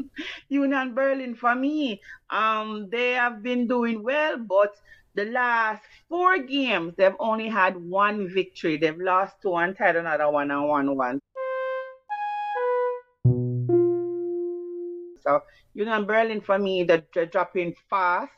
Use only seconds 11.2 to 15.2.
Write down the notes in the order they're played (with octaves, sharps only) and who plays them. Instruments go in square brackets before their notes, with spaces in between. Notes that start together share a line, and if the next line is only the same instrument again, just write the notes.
[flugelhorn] C5
G#5
B4
[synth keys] B2
F4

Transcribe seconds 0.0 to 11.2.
Union Berlin for me. Um, they have been doing well, but the last four games they've only had one victory. They've lost two and tied another one and one one.